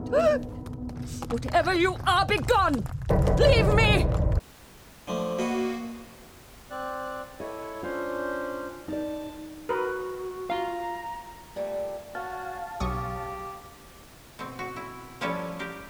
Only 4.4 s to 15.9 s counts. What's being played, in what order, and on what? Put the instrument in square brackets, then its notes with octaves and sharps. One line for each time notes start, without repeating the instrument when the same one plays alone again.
[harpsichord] D3 F3 A3
[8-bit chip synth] A#3 F#4 [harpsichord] B4 D#5 F#5
[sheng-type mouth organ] C4 D5 F#6
[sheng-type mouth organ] E4 A4 C#5 [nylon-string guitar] D#5
[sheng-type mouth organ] C#4 D4 C5 [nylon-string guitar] F4
[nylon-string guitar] D#4 D5 [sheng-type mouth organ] A5
[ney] F#4 [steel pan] A#4 B4
[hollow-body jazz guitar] F4 F5 [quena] A#5
[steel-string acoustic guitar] A#2 G3 A3
[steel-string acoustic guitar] C#4 [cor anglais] F#4 [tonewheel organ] F5 A5
[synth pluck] B1 C#6 D#6 [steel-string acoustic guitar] C#3 [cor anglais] G4
[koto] B2 C4
F#4
E4
F3 G3 C#4 E4 A4 B4
G4 A#4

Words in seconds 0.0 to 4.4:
Whatever you are, be gone! Leave me!